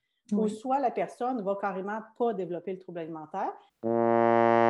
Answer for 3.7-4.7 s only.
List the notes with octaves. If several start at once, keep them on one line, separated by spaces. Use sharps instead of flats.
A#2